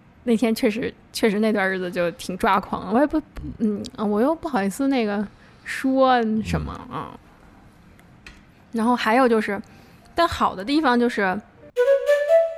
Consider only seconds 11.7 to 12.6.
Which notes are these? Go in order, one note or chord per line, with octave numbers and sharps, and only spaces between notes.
B4
C#5
D5
E5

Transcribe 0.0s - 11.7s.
那天确实确实那段日子就挺抓狂，我也不嗯，我又不好意思那个说什么啊。然后还有就是，但好的地方就是，